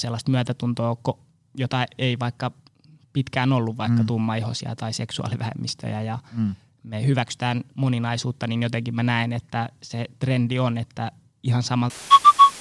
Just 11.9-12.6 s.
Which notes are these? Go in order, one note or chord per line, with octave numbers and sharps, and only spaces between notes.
C#6
D6
C#6